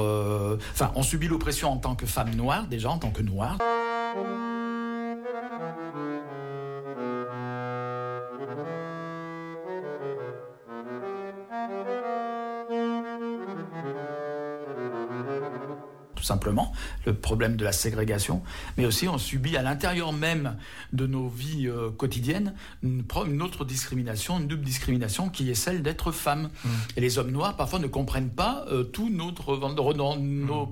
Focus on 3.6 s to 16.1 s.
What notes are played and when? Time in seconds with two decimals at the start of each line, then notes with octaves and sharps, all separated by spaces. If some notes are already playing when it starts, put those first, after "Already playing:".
Already playing: A#3
4.14 G3
4.21 A#3
5.23 B3
5.32 A#3
5.40 B3
5.49 A#3
5.57 E3
5.74 E3
5.91 D3
6.25 C#3
6.83 C#3
6.93 B2
7.27 B2
8.28 B2
8.36 C#3
8.45 B2
8.54 D3
8.62 E3
9.64 F#3
9.81 D3
9.98 C#3
10.15 B2
10.65 A#2
10.82 B2
11.00 G3
11.50 A#3
11.67 G3
11.84 B3
12.01 A#3
12.69 A#3
13.03 A#3
13.20 A#3
13.36 F#3
13.45 G3
13.54 E3
13.70 E3
13.81 C#3
13.93 D3
14.63 C#3
14.72 B2
14.89 A#2
15.06 B2
15.23 C#3
15.40 D3
15.49 B2
15.57 C#3
15.65 D3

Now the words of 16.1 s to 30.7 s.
tout simplement, le problème de la ségrégation, mais aussi on subit à l'intérieur même de nos vies quotidiennes une autre discrimination une double discrimination qui est celle d'être femme. Mmh. Et les hommes noirs parfois ne comprennent pas euh, tout notre, nos mmh.